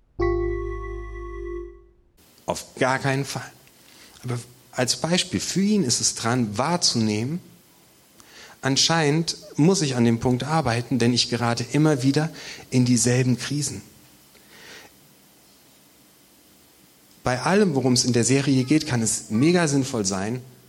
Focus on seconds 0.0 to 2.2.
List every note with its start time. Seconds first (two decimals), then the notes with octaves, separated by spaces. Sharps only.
0.19 G#1 F4 G4 C#6 B6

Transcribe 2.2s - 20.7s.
Auf gar keinen Fall. Aber als Beispiel, für ihn ist es dran, wahrzunehmen, anscheinend muss ich an dem Punkt arbeiten, denn ich gerate immer wieder in dieselben Krisen. Bei allem, worum es in der Serie geht, kann es mega sinnvoll sein,